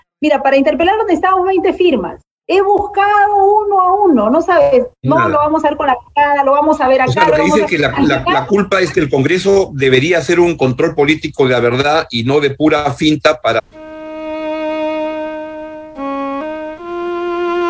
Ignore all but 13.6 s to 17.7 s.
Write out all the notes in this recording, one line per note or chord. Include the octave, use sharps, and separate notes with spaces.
D#4
C#4
D#4
F4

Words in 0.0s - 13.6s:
Mira, para interpelarlo necesitamos 20 firmas. He buscado uno a uno, no sabes, no lo vamos a ver con la cara, lo vamos a ver acá. O sea, que que la, la, culpa es que el Congreso debería hacer un control político de la verdad y no de pura finta para